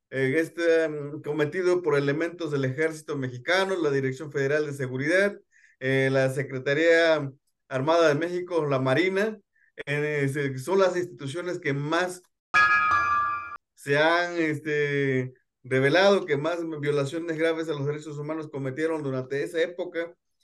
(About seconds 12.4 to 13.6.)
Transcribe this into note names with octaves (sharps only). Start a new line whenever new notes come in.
D#6 F6 G#6 D7 D#7
D6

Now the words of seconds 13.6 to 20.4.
se han este, revelado, que más violaciones graves a los derechos humanos cometieron durante esa época.